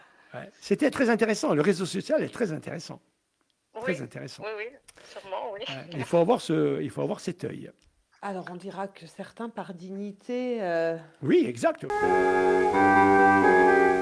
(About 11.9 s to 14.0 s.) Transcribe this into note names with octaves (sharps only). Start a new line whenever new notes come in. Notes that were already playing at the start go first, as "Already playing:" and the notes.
Already playing: G#4
F#2
G2 G4
G2
G4
G2
F#2 G#4
G4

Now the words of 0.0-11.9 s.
Ouais. C'était très intéressant. Le réseau social est très intéressant. Très Oui, intéressant. oui, oui, sûrement, oui. Ouais. Il, faut avoir ce, il faut avoir cet œil. Alors on dira que certains, par dignité, euh, Oui, exact.